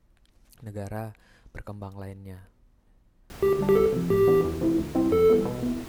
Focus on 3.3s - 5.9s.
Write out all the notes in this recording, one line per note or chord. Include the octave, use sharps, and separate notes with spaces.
D2 G4
D3 G3 D4
G4
C2 A4
C3 F3
A2 G4
E3 B3 D4
E2
C3 F3 A3 E4
D2
C3 G3 C4 E4
F2 A4
E3 G3 B3 E4
B2
B3 E4